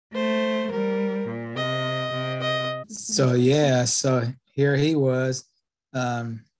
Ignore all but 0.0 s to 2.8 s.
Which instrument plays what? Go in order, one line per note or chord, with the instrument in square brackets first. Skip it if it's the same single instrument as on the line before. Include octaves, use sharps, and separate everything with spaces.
[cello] A3 [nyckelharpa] C5
[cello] G3 [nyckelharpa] A#4
[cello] A#2
[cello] C3 [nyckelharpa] D#5
[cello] C3
[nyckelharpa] D#5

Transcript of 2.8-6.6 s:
So, yeah, so here he was um,